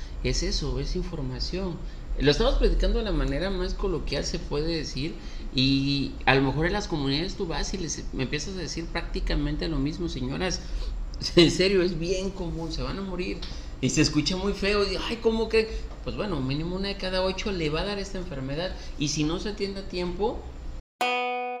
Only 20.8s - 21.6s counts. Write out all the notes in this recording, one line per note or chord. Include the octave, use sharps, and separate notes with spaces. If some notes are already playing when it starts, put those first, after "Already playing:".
B3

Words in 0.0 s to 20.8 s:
es eso, es información. Lo estamos platicando de la manera más coloquial se puede decir y a lo mejor en las comunidades tú vas y les empiezas a decir prácticamente lo mismo, señoras. En serio, es bien común, se van a morir. Y se escucha muy feo. Y, ay, ¿cómo que? Pues bueno, mínimo una de cada ocho le va a dar esta enfermedad. Y si no se atiende a tiempo,